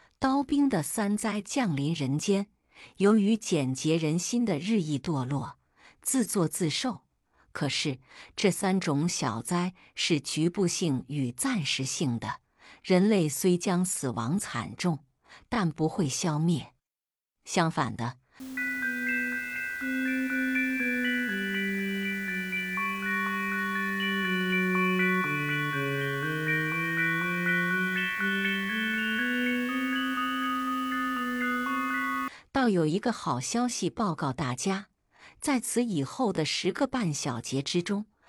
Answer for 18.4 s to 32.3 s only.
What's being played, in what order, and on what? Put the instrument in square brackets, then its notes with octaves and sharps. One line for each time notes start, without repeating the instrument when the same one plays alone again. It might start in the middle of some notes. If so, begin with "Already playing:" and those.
Already playing: [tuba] C4
[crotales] F#6 B6 D#7
[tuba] B3 [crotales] G6
[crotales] C7 E7
G6
C7 E7
[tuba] C4 [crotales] F#6
[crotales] A6 D7
[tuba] C4 [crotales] F#6
[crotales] A6 D7
[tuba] B3 [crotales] G#6
[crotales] B6 D7 F#7
[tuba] G3 [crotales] G#6
[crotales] B6 D7 F#7
A6
D7 F#7
[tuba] F#3 [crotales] A6
[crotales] D7 F#7
[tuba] G3 [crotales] C#6
[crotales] F#6 A#6
C#6
F#6 A#6
A6
D7 F#7
[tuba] F#3 [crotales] A6
[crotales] D7 F#7
C#6
F#6 B6 D7 F#7
[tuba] D3 [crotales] C#6
[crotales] F#6 B6 D7 F#7
[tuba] C#3 [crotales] G6
[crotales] A#6 D7 G7
[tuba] D#3 [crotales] G6
[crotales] A#6 D7 G7
[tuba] E3 [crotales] C#6
[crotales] F#6 B6 D7 G7
[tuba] F3 [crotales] C#6
[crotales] F#6 B6 D7 G7
[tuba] F#3 [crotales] F#6
[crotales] A6 C#7 E7 G7
[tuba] G3 [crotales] F#6
[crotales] A6 C#7 E7 G7
[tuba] A3 [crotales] G#6
[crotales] C#7 F7
[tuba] B3 [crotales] G#6
[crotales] C#7 F7
[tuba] C4 [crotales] D#6
[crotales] G#6 C#7 F#7
[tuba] C4 [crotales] D#6
[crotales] G#6 C#7 F#7
D#6
F#6 A6 C7
[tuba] B3 [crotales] D#6
[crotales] F#6 A6 C7
[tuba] C4 [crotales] C#6
[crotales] F#6 B6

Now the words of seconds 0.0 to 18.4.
刀兵的三灾降临人间。由于简洁人心的日益堕落，自作自受。可是，这三种小灾是局部性与暂时性的。人类虽将死亡惨重，但不会消灭。相反的，